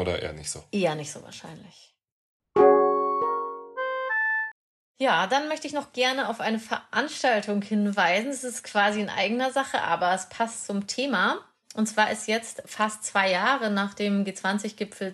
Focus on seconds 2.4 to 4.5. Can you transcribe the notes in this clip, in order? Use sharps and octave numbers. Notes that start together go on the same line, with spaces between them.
C#4 F#4 G#4 C#6
A#4
C5
A5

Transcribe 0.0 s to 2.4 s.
oder eher nicht so? Eher nicht so wahrscheinlich.